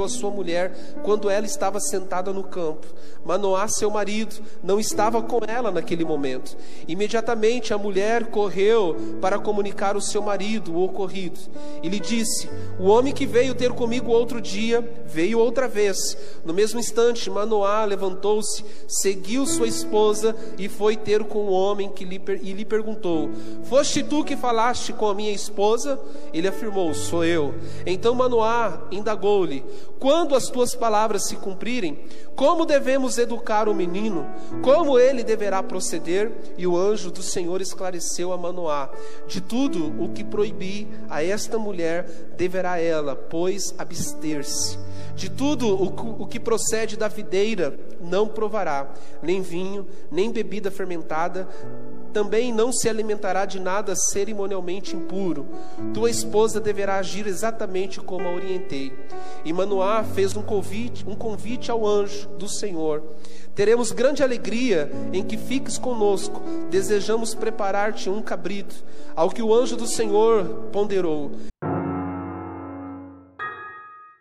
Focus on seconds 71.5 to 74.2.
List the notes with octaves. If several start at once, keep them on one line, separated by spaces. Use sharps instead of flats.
F#2 A2 F3 F#3
D#6 G#6 A#6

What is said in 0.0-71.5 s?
à sua mulher quando ela estava sentada no campo. Manoá, seu marido, não estava com ela naquele momento. Imediatamente a mulher correu para comunicar ao seu marido o ocorrido. E lhe disse: O homem que veio ter comigo outro dia veio outra vez. No mesmo instante, Manoá levantou-se, seguiu sua esposa e foi ter com o homem que lhe, e lhe perguntou: Foste tu que falaste? Com a minha esposa? Ele afirmou: Sou eu. Então Manoá indagou-lhe: Quando as tuas palavras se cumprirem, como devemos educar o menino? Como ele deverá proceder? E o anjo do Senhor esclareceu a Manoá: De tudo o que proibi a esta mulher, deverá ela, pois, abster-se. De tudo o que procede da videira, não provará, nem vinho, nem bebida fermentada, também não se alimentará de nada cerimonialmente impuro. Tua esposa deverá agir exatamente como a orientei. E Manoá fez um convite, um convite ao anjo do Senhor. Teremos grande alegria em que fiques conosco. Desejamos preparar-te um cabrito. Ao que o anjo do Senhor ponderou: